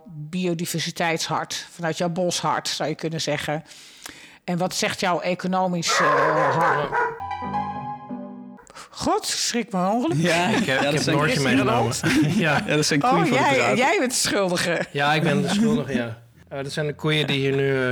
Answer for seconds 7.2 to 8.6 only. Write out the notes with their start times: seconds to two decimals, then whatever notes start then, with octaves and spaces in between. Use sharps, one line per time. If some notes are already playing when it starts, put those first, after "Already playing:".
Already playing: F2 G5 G#5 B5
7.31 G5 B5
7.42 D3 G3 B3
7.53 G#5 C6
7.76 C3
8.09 G3 B3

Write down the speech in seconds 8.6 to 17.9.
God, schrik me ongeluk. ja, Ik heb, ja, ik dat heb zijn, Noortje is hier een meegenomen. ja. ja, dat zijn koeien Oh, voor de jij, draad. jij bent de schuldige. ja, ik ben de schuldige, ja. Eh, dat zijn de koeien die hier nu...